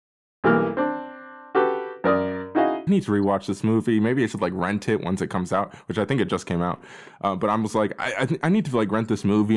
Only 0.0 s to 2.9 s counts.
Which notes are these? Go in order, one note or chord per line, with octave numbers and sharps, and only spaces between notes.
B1 E3 G3 A#3 F6
C4 D4
F#4 G4 A4 B4
F#2 A#4 D5 D#6
D#4 E4 F#4 G#4 D#5 F5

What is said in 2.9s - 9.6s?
need to rewatch this movie. Maybe I should like rent it once it comes out, which I think it just came out. Uh, but I was like, I, I, th- I need to like rent this movie